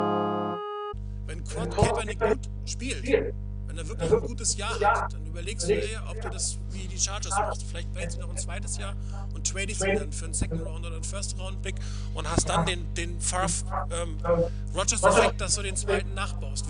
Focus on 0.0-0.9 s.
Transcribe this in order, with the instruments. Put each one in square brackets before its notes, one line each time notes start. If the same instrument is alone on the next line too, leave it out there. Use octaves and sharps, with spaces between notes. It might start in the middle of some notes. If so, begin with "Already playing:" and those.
Already playing: [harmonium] G#2 F3 G#4